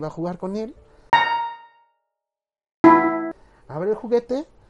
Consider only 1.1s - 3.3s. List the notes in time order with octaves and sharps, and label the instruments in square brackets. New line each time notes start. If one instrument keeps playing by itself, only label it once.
[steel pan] A#5
E4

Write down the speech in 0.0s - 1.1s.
y va a jugar con él.